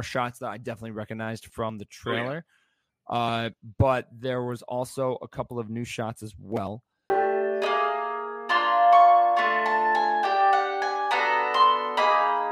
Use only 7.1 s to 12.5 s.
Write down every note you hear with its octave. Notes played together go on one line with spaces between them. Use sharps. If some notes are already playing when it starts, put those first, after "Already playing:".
Already playing: A3 D4 G4
A#3 D#4 G#4
A#3 D4 F4 C6
C#6
A3 D4 F4 C#6
A5
G#5
D4 G4 G5
F#5
G#5
B3 D4 F#4 A4 A#5
C6
A#3 D#4 G#4 B5